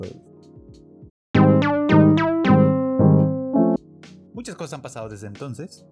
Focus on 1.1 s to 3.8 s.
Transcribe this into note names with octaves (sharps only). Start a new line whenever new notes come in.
G#2 D#3 G3 C4
D4
G#2 D#3 G3 D#4
E4
G#2 D#3 G3 C4
G#2 D#3 G3
F3 A3 C#4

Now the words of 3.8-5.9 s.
Muchas cosas han pasado desde entonces.